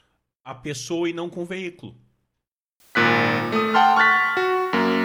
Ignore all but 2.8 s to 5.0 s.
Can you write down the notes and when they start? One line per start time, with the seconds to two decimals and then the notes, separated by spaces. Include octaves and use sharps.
2.95 G#1 A#2 F#6 B6
3.52 A3 D#6
3.74 F#5 G5 A5 C6 F6
3.96 C#6 F6 F#6 A6 B6
4.37 F#4
4.73 F#2 A#3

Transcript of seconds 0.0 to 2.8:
a pessoa e não com o veículo.